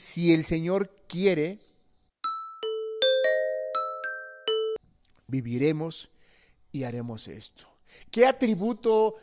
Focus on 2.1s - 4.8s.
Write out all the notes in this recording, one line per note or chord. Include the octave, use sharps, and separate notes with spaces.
E6
A4
C5
D#5
E6
G6
A4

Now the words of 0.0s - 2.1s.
si el Señor quiere,